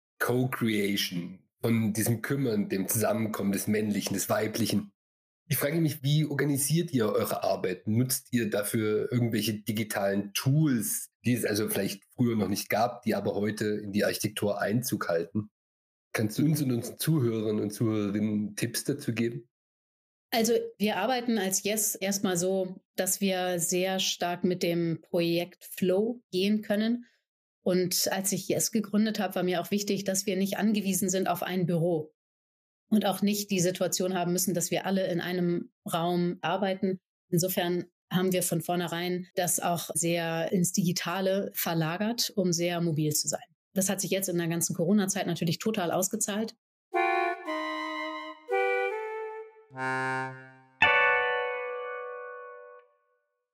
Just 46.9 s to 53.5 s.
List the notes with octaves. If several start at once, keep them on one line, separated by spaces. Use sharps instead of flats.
F4 F#4 A4 G5
D#4 B5 C6
G4 B4
A4
C3
B4 C#5 D5 F#5 A5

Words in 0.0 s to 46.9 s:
Co-Creation von diesem Kümmern, dem Zusammenkommen des Männlichen, des Weiblichen. Ich frage mich, wie organisiert ihr eure Arbeit? Nutzt ihr dafür irgendwelche digitalen Tools, die es also vielleicht früher noch nicht gab, die aber heute in die Architektur Einzug halten? Kannst du uns und unseren Zuhörern und Zuhörerinnen Tipps dazu geben? Also wir arbeiten als Yes erstmal so, dass wir sehr stark mit dem Projekt Flow gehen können und als ich Yes gegründet habe, war mir auch wichtig, dass wir nicht angewiesen sind auf ein Büro und auch nicht die Situation haben müssen, dass wir alle in einem Raum arbeiten. Insofern haben wir von vornherein das auch sehr ins Digitale verlagert, um sehr mobil zu sein. Das hat sich jetzt in der ganzen Corona-Zeit natürlich total ausgezahlt